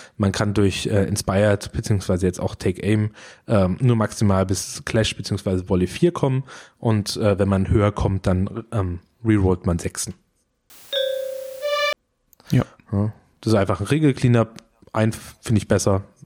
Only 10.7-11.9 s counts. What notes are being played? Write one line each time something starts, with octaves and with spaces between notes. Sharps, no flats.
C5 C#5
D5